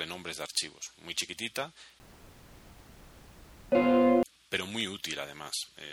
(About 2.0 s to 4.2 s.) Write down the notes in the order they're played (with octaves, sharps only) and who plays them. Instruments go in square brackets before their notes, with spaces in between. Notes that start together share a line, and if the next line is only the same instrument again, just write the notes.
[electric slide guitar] B3 F4 [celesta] C5 C#5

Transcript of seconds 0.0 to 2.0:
nombres de archivos, muy chiquitita,